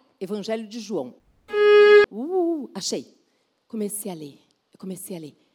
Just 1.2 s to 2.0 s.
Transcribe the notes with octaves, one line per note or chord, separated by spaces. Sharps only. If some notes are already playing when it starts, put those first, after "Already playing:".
G#4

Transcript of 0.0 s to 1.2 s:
Evangelho de João.